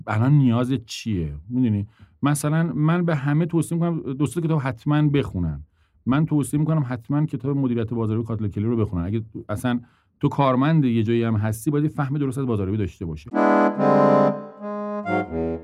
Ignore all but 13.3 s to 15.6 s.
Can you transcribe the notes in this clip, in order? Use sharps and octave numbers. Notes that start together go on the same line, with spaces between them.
G#3 B3 D4 E4
D3 G3 G#3 C4
G#3
G#2 F#3 F5
E2